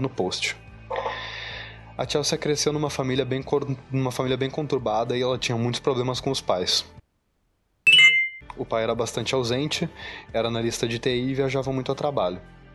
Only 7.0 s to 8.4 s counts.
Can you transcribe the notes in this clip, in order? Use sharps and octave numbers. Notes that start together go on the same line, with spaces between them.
E7
F#7
C7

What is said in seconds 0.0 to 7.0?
no post. A Chelsea cresceu numa família bem, numa família bem conturbada e ela tinha muitos problemas com os pais.